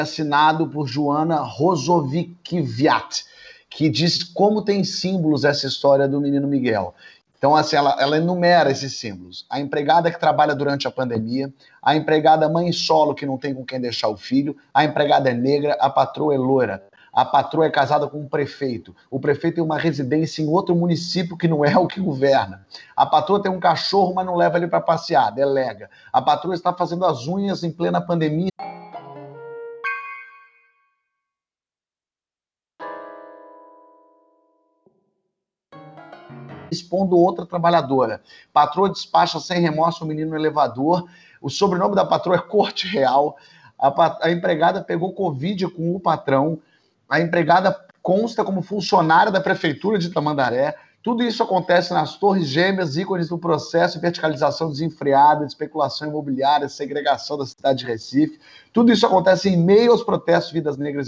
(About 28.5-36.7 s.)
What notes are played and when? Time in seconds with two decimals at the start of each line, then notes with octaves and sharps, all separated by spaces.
28.59 F3 G#3 D4 G5 G#5
28.93 C#3 E3 F5 B5
29.16 D4
29.33 A#4
29.84 C#6 G6 C7 C#7 D#7
32.80 D#4 E4 G#4 B4 C5 D5
35.72 D3 D#3 C#5
35.97 E4 F5 G#5 F6
36.12 G#3 F4 F#5
36.29 C#3 A#3 D4 F#4
36.49 F#1 E2 G#2 D#3 A#3 E5